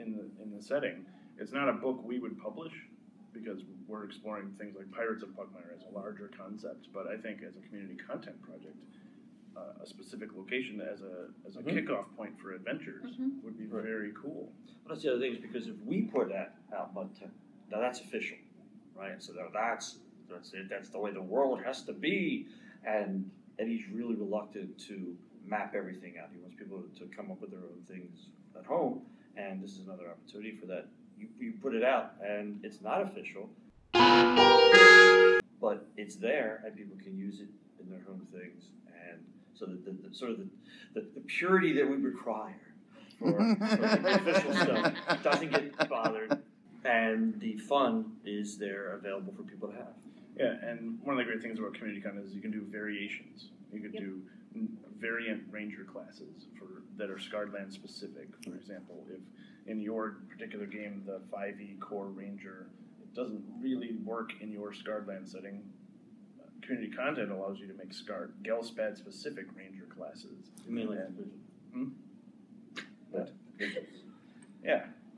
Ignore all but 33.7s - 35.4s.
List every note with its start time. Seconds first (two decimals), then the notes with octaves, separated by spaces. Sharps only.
33.95 B3 F4 G#5 B5
34.37 G4 A#4 B4 G5
34.73 F#3 G#4